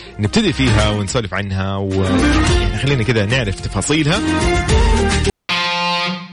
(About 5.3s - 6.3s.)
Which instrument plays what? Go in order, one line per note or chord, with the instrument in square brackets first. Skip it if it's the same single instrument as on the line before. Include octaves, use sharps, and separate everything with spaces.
[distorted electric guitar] F3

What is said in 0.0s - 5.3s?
نبتدي فيها ونسولف عنها وخلينا كذا نعرف تفاصيلها.